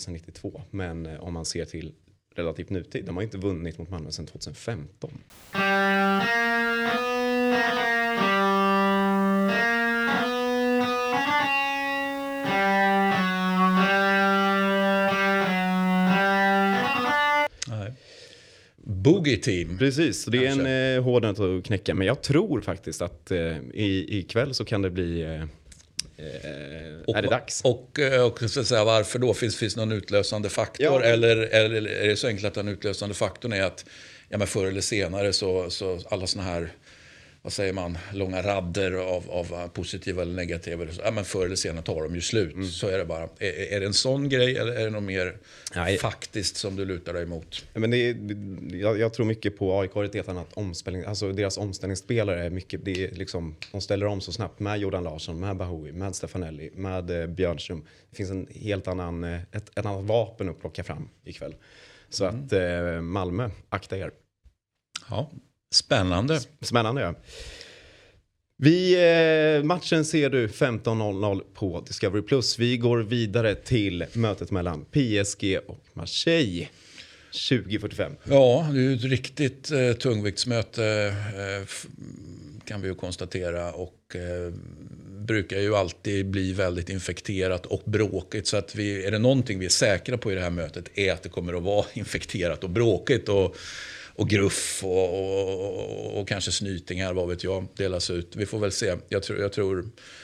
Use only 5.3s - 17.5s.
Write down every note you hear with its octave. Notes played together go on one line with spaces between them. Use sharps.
G3
A#3
B3
A#3
B3
A#3
G3
A#3
C#4
B3
B3
C#4
D4
C#4
G3
F#3
G3
G3
F#3
G3
B3
C#4
B3
D4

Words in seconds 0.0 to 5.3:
sedan 92. Men eh, om man ser till relativt nutid. De har inte vunnit mot Malmö sedan 2015.